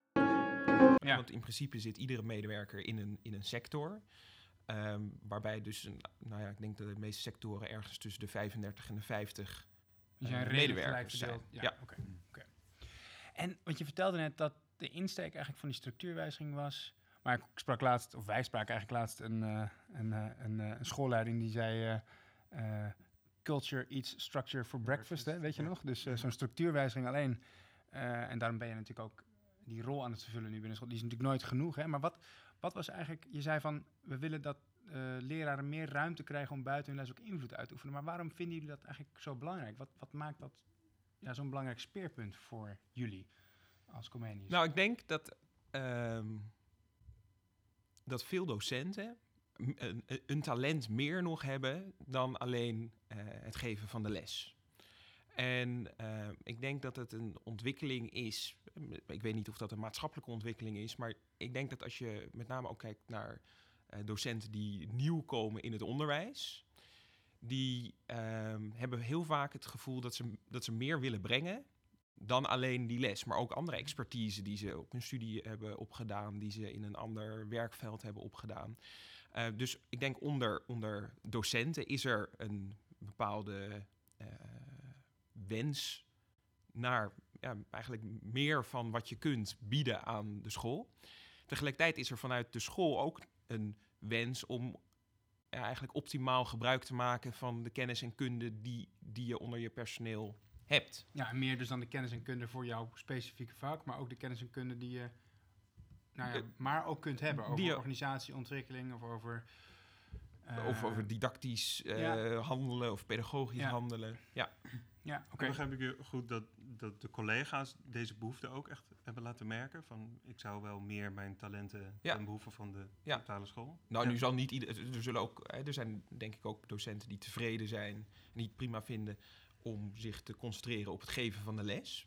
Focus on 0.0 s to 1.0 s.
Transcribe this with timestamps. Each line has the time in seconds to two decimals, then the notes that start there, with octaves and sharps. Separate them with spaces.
0.16 C#4
0.68 C#4
0.80 C4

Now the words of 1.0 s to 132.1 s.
Ja. Want in principe zit iedere medewerker in een, in een sector. Ehm, waarbij dus, een, nou ja, ik denk dat de meeste sectoren ergens tussen de 35 en de 50 Die zijn eh, gelijk medewerkers zijn. verdeeld. Ja, Ja. oké. oké. En want je vertelde net dat de insteek eigenlijk van die structuurwijziging was... Maar ik sprak laatst, of wij spraken eigenlijk laatst een, eh, een, eh, een, een schoolleiding die zei... eh, eh, culture eats structure for breakfast, hè, weet je ja. nog? Dus eh, zo'n structuurwijziging alleen. eh, en daarom ben je natuurlijk ook die rol aan het vervullen nu binnen school. Die is natuurlijk nooit genoeg, hè? Maar wat, wat was eigenlijk... Je zei van, we willen dat eh, leraren meer ruimte krijgen om buiten hun les ook invloed uit te oefenen. Maar waarom vinden jullie dat eigenlijk zo belangrijk? Wat, wat maakt dat ja, zo'n belangrijk speerpunt voor jullie als Comenius? Nou, ik denk dat, ehm, dat veel docenten een, een talent meer nog hebben dan alleen eh, het geven van de les. En eh, ik denk dat het een ontwikkeling is. Ik weet niet of dat een maatschappelijke ontwikkeling is, maar ik denk dat als je met name ook kijkt naar eh, docenten die nieuw komen in het onderwijs, die ehm, hebben heel vaak het gevoel dat ze, dat ze meer willen brengen dan alleen die les, maar ook andere expertise die ze op hun studie hebben opgedaan, die ze in een ander werkveld hebben opgedaan. Eh, dus ik denk onder, onder docenten is er een bepaalde eh, wens naar ja, eigenlijk meer van wat je kunt bieden aan de school. Tegelijkertijd is er vanuit de school ook een wens om ja, eigenlijk optimaal gebruik te maken van de kennis en kunde die, die je onder je personeel hebt. Ja, en meer dus dan de kennis en kunde voor jouw specifieke vak, maar ook de kennis en kunde die je nou ja, De- maar ook kunt hebben over die organisatieontwikkeling of over... eh, of over didactisch eh, ja. handelen of pedagogisch Ja. handelen. Ja, Ja, oké. Okay. Begrijp ik je goed dat, dat de collega's deze behoefte ook echt hebben laten merken? Van ik zou wel meer mijn talenten Ja. ten behoeve van de Ja. totale school? nou Ja. nu zal niet ieder, er zullen ook, hè, er zijn denk ik ook docenten die tevreden zijn en die het prima vinden om zich te concentreren op het geven van de les.